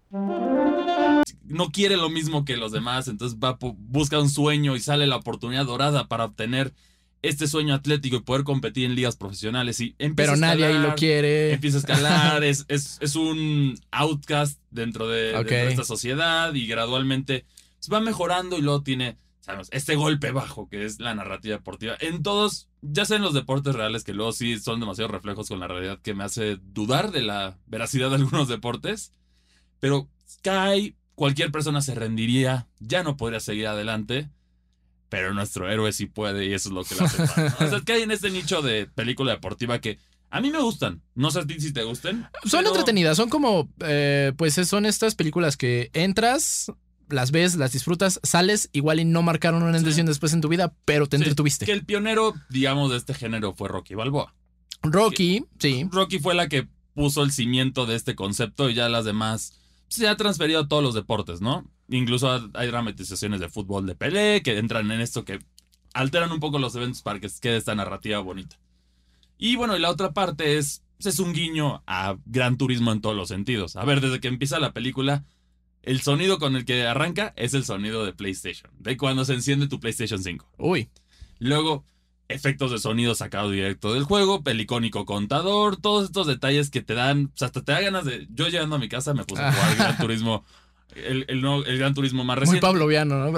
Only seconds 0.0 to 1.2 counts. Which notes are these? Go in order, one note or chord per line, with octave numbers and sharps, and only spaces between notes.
G3
F4
A#3
C4
D4
F4
F4
F4
D4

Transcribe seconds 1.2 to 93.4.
no quiere lo mismo que los demás, entonces va, busca un sueño y sale la oportunidad dorada para obtener este sueño atlético y poder competir en ligas profesionales. Y empieza pero nadie ahí lo quiere. Empieza a escalar, es, es, es un outcast dentro de, Ok. dentro de esta sociedad y gradualmente pues, va mejorando y luego tiene sabemos, este golpe bajo que es la narrativa deportiva. En todos, ya sea en los deportes reales, que luego sí son demasiados reflejos con la realidad que me hace dudar de la veracidad de algunos deportes, pero cae, cualquier persona se rendiría, ya no podría seguir adelante. pero nuestro héroe sí puede y eso es lo que le hace. O sea, hay en este nicho de película deportiva que a mí me gustan. No sé a ti si te gusten. Son pero- entretenidas, son como, eh, pues son estas películas que entras, las ves, las disfrutas, sales, igual y no marcaron una intención después en tu vida, pero te Sí, entretuviste. Que el pionero, digamos, de este género fue Rocky Balboa. Rocky, sí. Rocky fue la que puso el cimiento de este concepto y ya las demás se ha transferido a todos los deportes, ¿no? Incluso hay dramatizaciones de fútbol de Pelé que entran en esto que alteran un poco los eventos para que quede esta narrativa bonita. Y bueno, y la otra parte es, pues, es un guiño a Gran Turismo en todos los sentidos. A ver, desde que empieza la película, el sonido con el que arranca es el sonido de PlayStation, de cuando se enciende tu PlayStation 5. Uy, Luego, efectos de sonido sacado directo del juego, el icónico contador, todos estos detalles que te dan, o sea, hasta te da ganas de... Yo llegando a mi casa me puse a jugar Gran Turismo, el, el, Gran Turismo más muy reciente. pavloviano, ¿no?